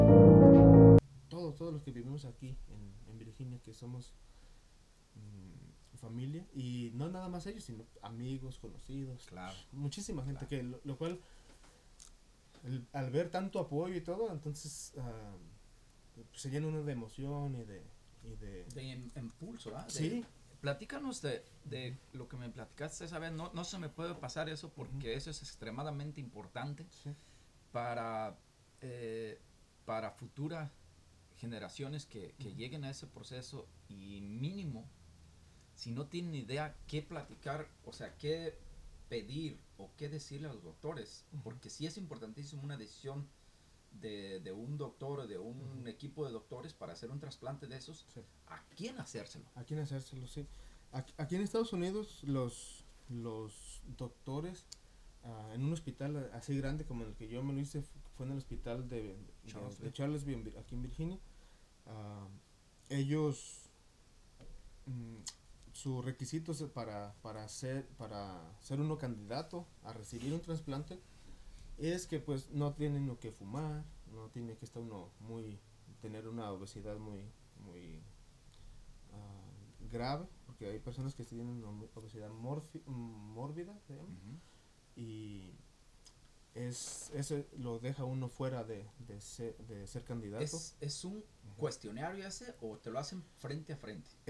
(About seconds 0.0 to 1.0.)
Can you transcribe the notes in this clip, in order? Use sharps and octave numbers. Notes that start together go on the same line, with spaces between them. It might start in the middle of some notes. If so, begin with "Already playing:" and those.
Already playing: A1 A3 D5
G2 A#4
E3
C#4
A1
A2 A#4